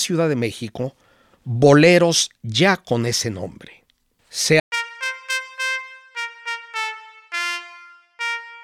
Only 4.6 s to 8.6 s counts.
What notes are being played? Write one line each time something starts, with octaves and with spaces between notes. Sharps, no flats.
A#4
C5
C5
C5
A#4
A#4
A4
F4
A#4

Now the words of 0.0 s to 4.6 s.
Ciudad de México boleros ya con ese nombre. Se